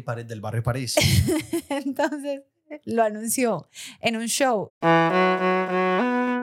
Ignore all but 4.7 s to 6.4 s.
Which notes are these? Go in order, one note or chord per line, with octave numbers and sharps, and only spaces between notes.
E3
F#3
F#3
F#3
B3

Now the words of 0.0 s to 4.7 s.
Pared del barrio París. Entonces lo anunció en un show.